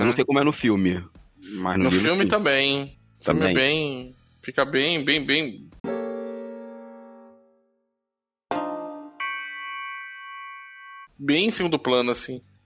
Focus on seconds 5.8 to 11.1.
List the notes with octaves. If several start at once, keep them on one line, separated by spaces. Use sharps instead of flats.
A#3 G4 A4 C#5
F3 D4 D#4
C#6 G6 B6 C#7 D7 F#7